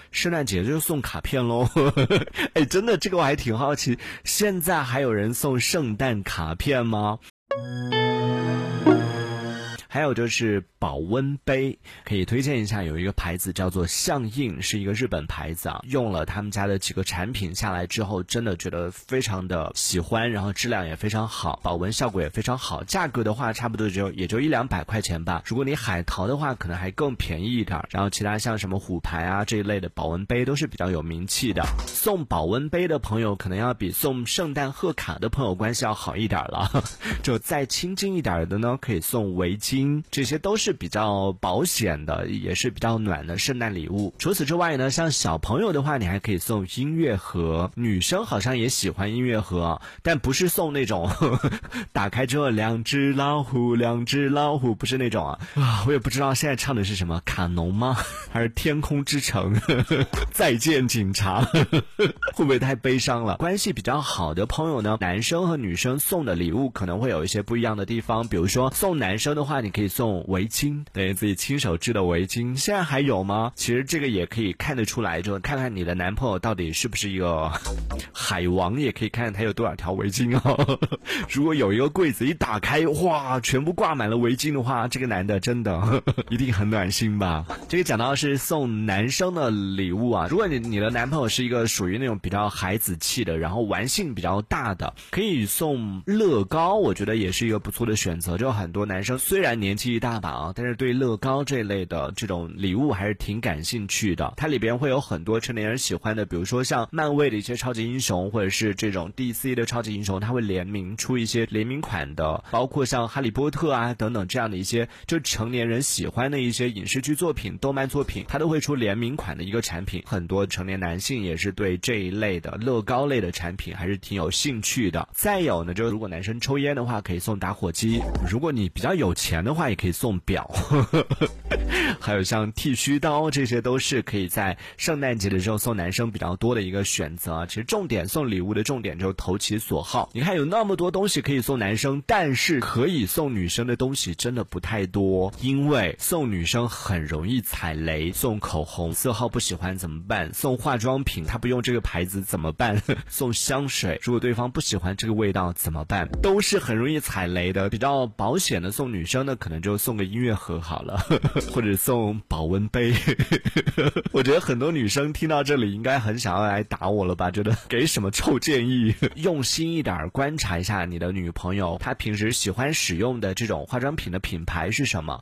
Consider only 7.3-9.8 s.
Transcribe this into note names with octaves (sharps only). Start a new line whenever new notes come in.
B2 C#5 G#6
A4 D#5
E3 D#6 G6
A#2 G#6
D#4 F#4 F5
F#6 G6 A#6